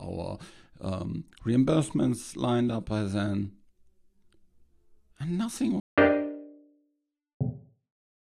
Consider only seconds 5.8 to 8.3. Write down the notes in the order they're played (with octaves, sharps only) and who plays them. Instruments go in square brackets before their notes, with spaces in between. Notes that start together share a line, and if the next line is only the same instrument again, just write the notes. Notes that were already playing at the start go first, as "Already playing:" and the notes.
[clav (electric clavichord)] D4 G4 A#4 C5 D#5